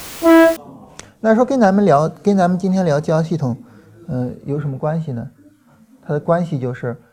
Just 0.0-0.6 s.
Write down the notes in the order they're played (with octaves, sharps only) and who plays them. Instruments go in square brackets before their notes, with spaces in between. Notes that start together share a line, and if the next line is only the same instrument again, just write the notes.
[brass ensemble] E4